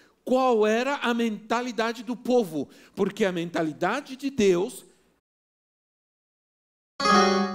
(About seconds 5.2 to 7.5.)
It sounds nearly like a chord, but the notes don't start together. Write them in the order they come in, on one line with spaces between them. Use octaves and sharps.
C#4 G#4 G3 F#4